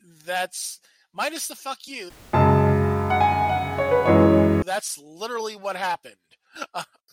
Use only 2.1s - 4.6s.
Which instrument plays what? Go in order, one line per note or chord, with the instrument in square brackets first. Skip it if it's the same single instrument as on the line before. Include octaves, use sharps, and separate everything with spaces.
[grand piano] F#2 C#3 G#3 A5
F#5
G#5
F#5
C#5
B4
F#2 E3 G#3 C#5